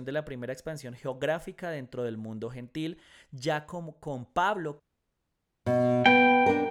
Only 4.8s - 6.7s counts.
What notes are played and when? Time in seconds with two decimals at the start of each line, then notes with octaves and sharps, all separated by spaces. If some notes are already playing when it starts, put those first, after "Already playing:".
5.66 B2
6.06 B3 G5
6.46 D4 A#4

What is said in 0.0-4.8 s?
de la primera expansión geográfica dentro del mundo gentil, ya como, con Pablo